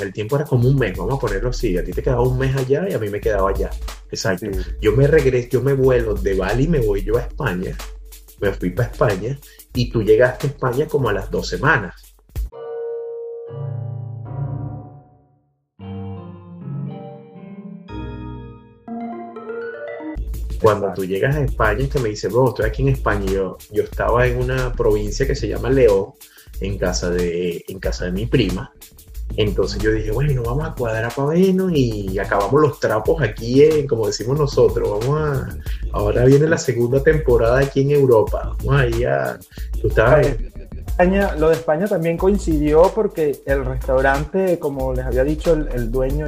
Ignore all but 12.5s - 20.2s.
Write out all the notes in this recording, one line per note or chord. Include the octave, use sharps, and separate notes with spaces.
A#4 C5 D5 E5 F#5
A2 C#3 G4 D5 G#5 G6
A1 D2 C#3 C4 C#4
G2 A#4 F5 G5
F3 C5
C#3 E3 F#3 G#3
A#4 D5 G5
F3 G3 G#3
B1 G#2 A#4 D#6 G#6
A#3
F5
F4
A4
A#4
F#6
D5
E5
D#4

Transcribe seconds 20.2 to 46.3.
Cuando tú llegas a España, que me dice, bro, estoy aquí en España. Yo, yo estaba en una provincia que se llama León, en casa de, en casa de mi prima. Entonces yo dije, bueno, vamos a cuadrar para vernos y acabamos los trapos aquí, en, como decimos nosotros. Vamos a. Ahora viene la segunda temporada aquí en Europa. Vamos ahí a. Tú estabas. España, lo de España también coincidió porque el restaurante, como les había dicho, el, dueño